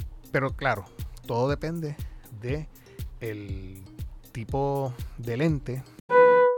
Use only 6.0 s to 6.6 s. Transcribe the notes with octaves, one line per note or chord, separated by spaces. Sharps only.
B4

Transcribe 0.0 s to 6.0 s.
pero claro, todo depende de el tipo de lente